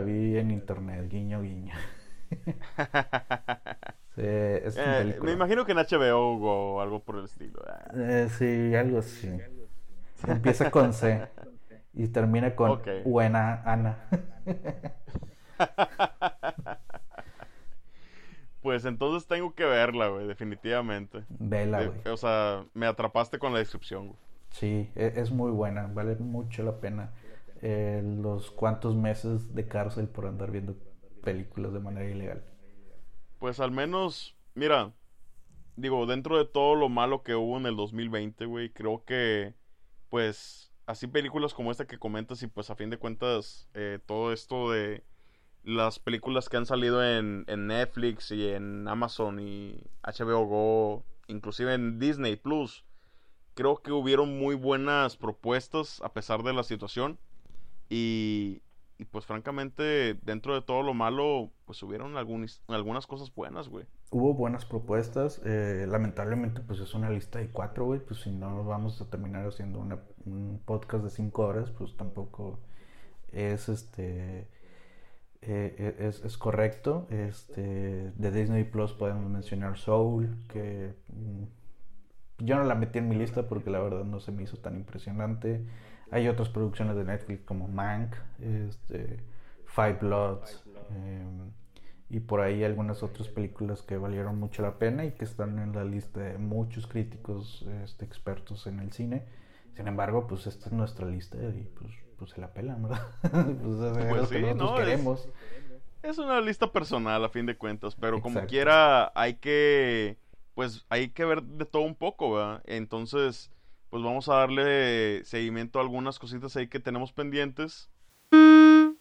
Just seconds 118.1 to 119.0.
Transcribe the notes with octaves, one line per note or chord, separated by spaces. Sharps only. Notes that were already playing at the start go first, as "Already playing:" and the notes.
D#4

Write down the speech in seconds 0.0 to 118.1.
vi en internet, guiño guiño. Eh, me imagino que en HBO o algo por el estilo. Eh, sí, algo así. Empieza con C y termina con Buena Ana. pues entonces tengo que verla, güey, definitivamente. Vela, güey. O sea, me atrapaste con la descripción, güey. Sí, e, es muy buena, vale mucho la pena eh, los cuantos meses de cárcel por andar viendo películas de manera ilegal. Pues al menos, mira, digo, dentro de todo lo malo que hubo en el 2020, güey, creo que, pues, así películas como esta que comentas y pues a fin de cuentas, eh, todo esto de las películas que han salido en, Netflix y en Amazon y HBO Go, inclusive en Disney Plus, creo que hubieron muy buenas propuestas a pesar de la situación y, pues francamente, dentro de todo lo malo, pues hubieron algunas cosas buenas, güey. Hubo buenas propuestas. Eh, lamentablemente, pues es una lista de cuatro, güey. Pues si no vamos a terminar haciendo un podcast de cinco horas, pues tampoco es este... Eh, e, es, es, correcto. Este, de Disney Plus podemos mencionar Soul, que mm, yo no la metí en mi lista porque la verdad no se me hizo tan impresionante. Hay otras producciones de Netflix como Mank, este, Five Bloods em, y por ahí algunas otras películas que valieron mucho la pena y que están en la lista de muchos críticos este, expertos en el cine. Sin embargo, pues esta es nuestra lista y pues, pues se la pelan, ¿verdad? pues, pues sí, no, queremos. Es, es, una lista personal a fin de cuentas, pero como quiera hay que pues hay que ver de todo un poco, ¿verdad? Entonces, pues vamos a darle seguimiento a algunas cositas ahí que tenemos pendientes